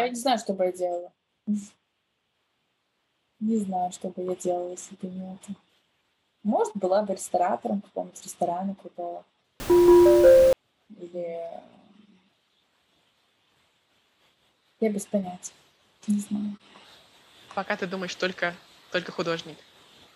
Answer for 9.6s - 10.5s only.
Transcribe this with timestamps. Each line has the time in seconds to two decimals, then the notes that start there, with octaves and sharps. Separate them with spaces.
9.70 F4
9.88 F4
10.06 D5
10.24 C5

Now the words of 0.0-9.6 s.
Я, я не знаю, что бы я делала. Не знаю, что бы я делала, если бы не это. Может, была бы ресторатором какого-нибудь ресторана крутого.